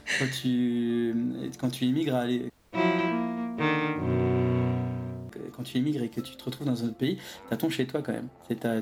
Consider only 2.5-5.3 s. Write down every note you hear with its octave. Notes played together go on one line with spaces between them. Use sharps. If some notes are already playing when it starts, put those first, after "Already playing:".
F3 F#3 E4
A#3
D3 D#3
F#2 B2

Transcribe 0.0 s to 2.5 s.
quand, tu, quand, tu immigres